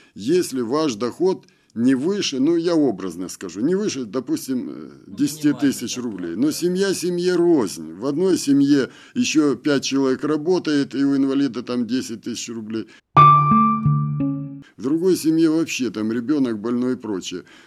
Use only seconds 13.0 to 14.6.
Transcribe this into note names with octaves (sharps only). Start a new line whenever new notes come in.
D3 D6
A3
D3
C#4